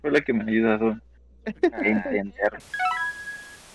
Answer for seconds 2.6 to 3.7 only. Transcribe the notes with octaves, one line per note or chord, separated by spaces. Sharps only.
G#6
F#5
E6
B5
G#6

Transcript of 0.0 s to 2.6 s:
fue la que me ha ayudado a intentar